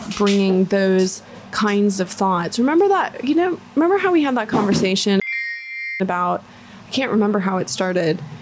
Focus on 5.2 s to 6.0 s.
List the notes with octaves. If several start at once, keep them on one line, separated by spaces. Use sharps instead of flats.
C7
D7
A#6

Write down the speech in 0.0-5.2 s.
bringing those kinds of thoughts remember that you know remember how we had that conversation